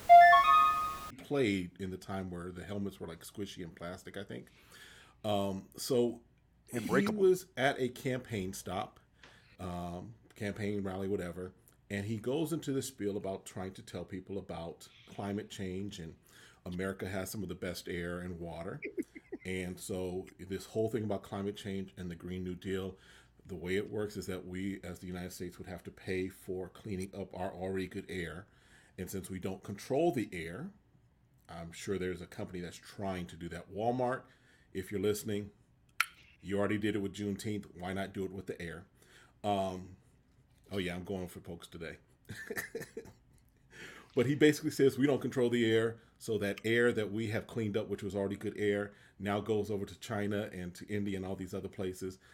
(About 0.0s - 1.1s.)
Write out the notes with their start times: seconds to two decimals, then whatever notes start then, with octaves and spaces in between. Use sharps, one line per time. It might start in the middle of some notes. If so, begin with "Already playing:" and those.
0.09 F5
0.21 A6
0.32 C#6
0.44 D#6